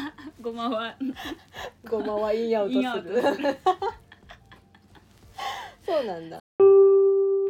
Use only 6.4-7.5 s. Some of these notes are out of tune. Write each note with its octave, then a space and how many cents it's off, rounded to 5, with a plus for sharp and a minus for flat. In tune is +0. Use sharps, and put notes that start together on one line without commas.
G4 +0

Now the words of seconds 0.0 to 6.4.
ごまは。ごまはインアウトインアウトする。そうなんだ。